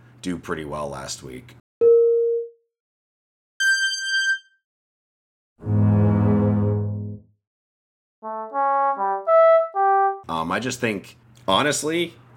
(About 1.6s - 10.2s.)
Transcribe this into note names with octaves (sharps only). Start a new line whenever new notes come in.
A#4
G6
E2 G#2
A3
C#4
G3
E5
G4